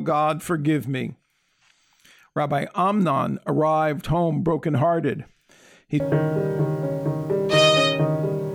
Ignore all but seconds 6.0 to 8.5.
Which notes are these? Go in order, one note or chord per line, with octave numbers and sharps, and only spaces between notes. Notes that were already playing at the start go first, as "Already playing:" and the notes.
Already playing: D#3 C#4
D#3
G3
D#3
C#4
D#3
G3
D#3 D#5
C#4
D#3
G3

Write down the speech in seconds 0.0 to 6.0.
God, forgive me. Rabbi Amnon arrived home broken-hearted. He